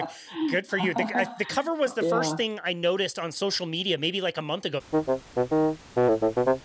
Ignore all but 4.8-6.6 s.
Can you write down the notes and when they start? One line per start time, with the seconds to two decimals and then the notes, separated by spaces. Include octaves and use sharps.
4.93 D#3
5.08 C3
5.37 B2
5.51 D#3
5.97 B2
6.09 A2
6.22 A2
6.37 B2
6.47 C3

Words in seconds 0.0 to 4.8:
Good for you. The, the cover was the yeah. first thing I noticed on social media, maybe like a month ago.